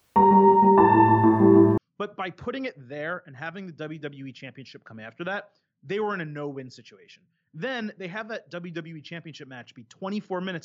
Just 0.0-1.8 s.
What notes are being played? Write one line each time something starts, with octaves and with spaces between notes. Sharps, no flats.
G3 A#5
G3
G3
G3
A2 A5
A2
A2
A2
G3
A2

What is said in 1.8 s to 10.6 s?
But by putting it there and having the WWE Championship come after that, they were in a no-win situation. Then they have that WWE Championship match be 24 minutes.